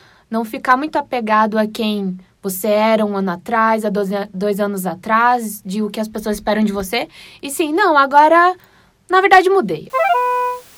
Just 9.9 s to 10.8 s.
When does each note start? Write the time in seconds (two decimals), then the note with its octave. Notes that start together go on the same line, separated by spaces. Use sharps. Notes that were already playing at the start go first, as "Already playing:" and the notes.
9.94 C5
9.99 E5
10.04 G5
10.09 F5
10.14 B4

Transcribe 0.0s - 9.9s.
não ficar muito apegado a quem você era um ano atrás, há dois, an- dois anos atrás, de o que as pessoas esperam de você. E sim, não, agora, na verdade, mudei.